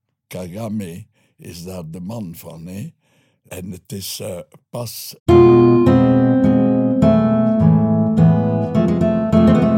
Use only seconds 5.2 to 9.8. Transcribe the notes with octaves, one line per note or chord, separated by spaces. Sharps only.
B2 G#3 F4
B2 G#3 C4
B2 G#3
B2 G#3 A3
A2 E3 G#3
A2 E3 G#3 B3
C3 F3 G#3 A3
G#3
A3
C3 F3 G#3 A3
C4
B3
A3